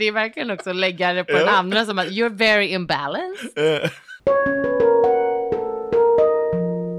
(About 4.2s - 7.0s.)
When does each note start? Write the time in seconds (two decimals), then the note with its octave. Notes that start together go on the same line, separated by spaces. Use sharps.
4.27 C#5
4.46 C#4
4.64 B4
4.80 A#4
5.04 F#5
5.52 A4
5.93 A#4
6.18 D#5
6.53 F3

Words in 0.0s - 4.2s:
det är verkligen också att lägga det på den andra som att you're very imbalanced,